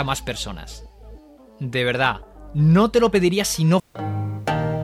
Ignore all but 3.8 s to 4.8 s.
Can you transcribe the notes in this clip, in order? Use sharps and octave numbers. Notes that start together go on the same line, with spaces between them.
G#2 D#3 G3
A#1 D#3 A#3 G4 A5